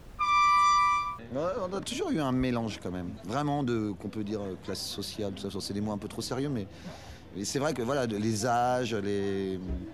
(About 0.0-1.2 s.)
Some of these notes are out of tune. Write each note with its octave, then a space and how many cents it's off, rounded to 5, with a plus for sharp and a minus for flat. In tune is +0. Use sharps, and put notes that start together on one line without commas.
B5 +0 D6 +0